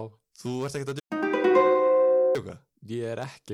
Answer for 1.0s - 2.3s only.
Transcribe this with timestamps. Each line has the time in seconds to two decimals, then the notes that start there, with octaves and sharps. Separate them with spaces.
1.12 D#4
1.22 G4
1.33 B4
1.44 F#4
1.55 C5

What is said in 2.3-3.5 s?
djóka? Ég er ekki